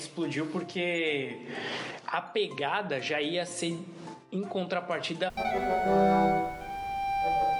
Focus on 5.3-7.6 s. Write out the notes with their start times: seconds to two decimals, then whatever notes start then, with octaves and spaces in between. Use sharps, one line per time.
5.37 F#3 A3 G5
5.45 F#5
5.51 G3 B3 E5
5.58 F#5
5.68 F#3 A3
5.84 E3 G3
6.61 G5
7.23 E3 G3
7.38 D#3 F#3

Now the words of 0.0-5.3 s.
explodiu porque a pegada já ia ser em contrapartida